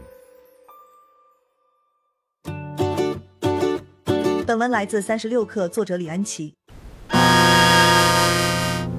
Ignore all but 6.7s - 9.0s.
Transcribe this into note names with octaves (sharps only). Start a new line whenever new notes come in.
F2 B2 F3 D#4 A#5 G#6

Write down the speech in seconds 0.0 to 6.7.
本文来自三十六氪，作者李安琪。